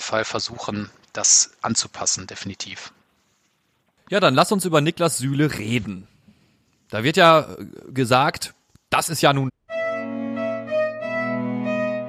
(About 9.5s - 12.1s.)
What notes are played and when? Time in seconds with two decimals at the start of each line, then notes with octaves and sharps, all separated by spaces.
9.71 A#2 A#3 C#4 E5
10.36 E5
10.68 D#5
11.00 B2 G#3 B3 E5
11.65 D#5